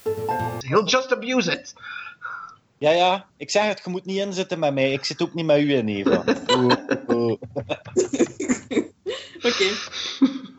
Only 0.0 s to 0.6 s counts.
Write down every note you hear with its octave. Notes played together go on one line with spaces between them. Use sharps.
G#2 A4
A#2
B2 C5 F5 A5
A#2